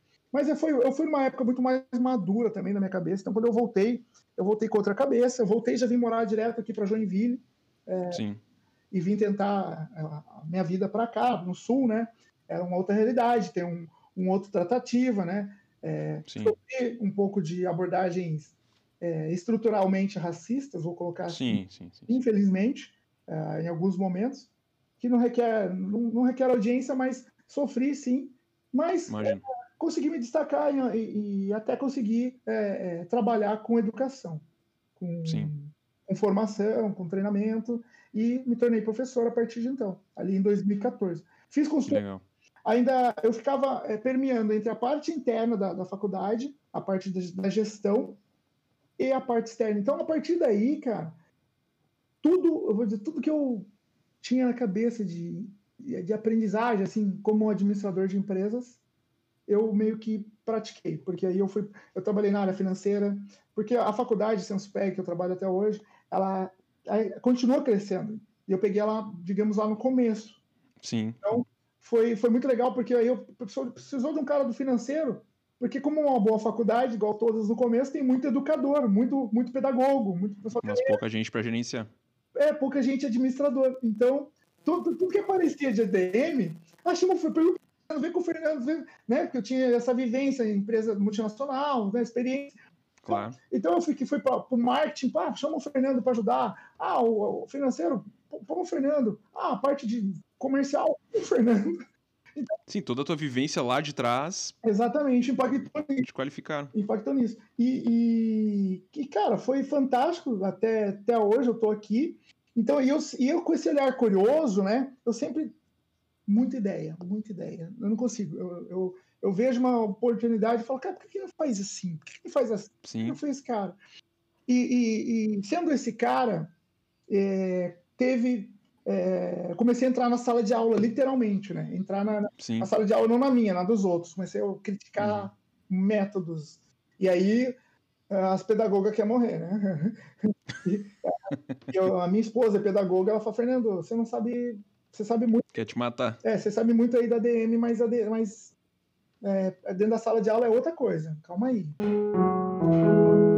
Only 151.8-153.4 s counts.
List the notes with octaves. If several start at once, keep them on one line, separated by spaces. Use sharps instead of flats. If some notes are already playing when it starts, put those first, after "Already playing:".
Already playing: G#3
F#3
E3
G#3
G#3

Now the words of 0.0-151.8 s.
Mas eu fui, eu fui numa época muito mais madura também na minha cabeça. Então, quando eu voltei, eu voltei com outra cabeça. Eu voltei e já vim morar direto aqui para Joinville Sim. e vim tentar a a minha vida para cá, no sul, né? Era uma outra realidade, tem um, um outro tratativa, né? Sofri um pouco de abordagens é, estruturalmente racistas, vou colocar assim, Sim, sim, sim. infelizmente, ah, em alguns momentos, que não requer, não, não requer audiência, mas sofri sim. Mas Imagino. consegui me destacar e, e- e até conseguir é, é, trabalhar com educação, com, Sim. com formação, com treinamento, e me tornei professor a partir de então, ali em 2014. Fiz consultoria ainda eu ficava é, permeando entre a parte interna da, da faculdade, a parte da, da gestão e a parte externa. Então, a partir daí, cara, tudo, eu vou dizer, tudo que eu tinha na cabeça de, de aprendizagem, assim, como administrador de empresas, eu meio que pratiquei, porque aí eu fui, eu trabalhei na área financeira, porque a faculdade Senspec, que eu trabalho até hoje, ela, ela continua crescendo. E eu peguei ela, digamos, lá no começo Sim. foi, foi muito legal, porque aí eu precisou, precisou de um cara do financeiro, porque como uma boa faculdade, igual todas no começo, tem muito educador, muito, muito pedagogo, muito pessoal Mas pouca gente pra gerenciar. é pouca gente administrador. Então, tudo, tudo que aparecia de ADM, a Chama foi perguntando, ver com o Fernando, né? Porque eu tinha essa vivência em empresa multinacional, né, experiência. Claro. Então eu fui, fui para o marketing, pá, chama o Fernando para ajudar. Ah, o, o financeiro, põe o Fernando. Ah, a parte de comercial, o Fernando. Sim, toda a tua vivência lá de trás Exatamente, impactou nisso. te qualificaram. Impactou nisso. E, e, e, cara, foi fantástico. Até, até hoje eu tô aqui. Então, e eu, e eu com esse olhar curioso, né? Eu sempre. Muita ideia, muita ideia. Eu não consigo. Eu, eu, eu vejo uma oportunidade e falo, cara, por que não faz assim? Por que não faz assim? Por que Sim. não fez esse cara? E, e- e sendo esse cara, é, teve. É, comecei a entrar na sala de aula, literalmente, né? Entrar na, na sala de aula, não na minha, na dos outros. Comecei a criticar métodos. E aí as pedagogas querem morrer, né? E, eu- a minha esposa é pedagoga, ela fala, Fernando, você não sabe. Você sabe muito. Quer te matar. É, você sabe muito aí da DM, mas, mas é, dentro da sala de aula é outra coisa. Calma aí.